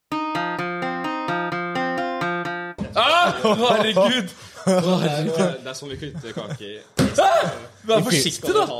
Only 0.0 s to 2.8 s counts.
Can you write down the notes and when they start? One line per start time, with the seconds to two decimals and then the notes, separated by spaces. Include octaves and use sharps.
0.12 D#4
0.35 F3
0.58 F3
0.82 C4
1.04 D#4
1.28 F3
1.52 F3
1.75 C4
1.98 F4
2.21 F3
2.45 F3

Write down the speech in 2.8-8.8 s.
Ah, herregud! Det er sånn vi kutter kake i. Vær forsiktig, da!